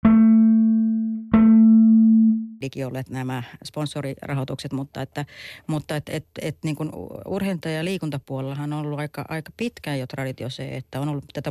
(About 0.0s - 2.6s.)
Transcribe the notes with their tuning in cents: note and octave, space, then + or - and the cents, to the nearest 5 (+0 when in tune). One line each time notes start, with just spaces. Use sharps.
A3 +20
A3 +20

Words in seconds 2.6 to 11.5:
liki olleet nämä sponsorirahoitukset, mutta että, mutta että et, et, niin kuin urheinta- ja liikuntapuolellahan on ollut aika, aika pitkään jo traditio se, että on ollut tätä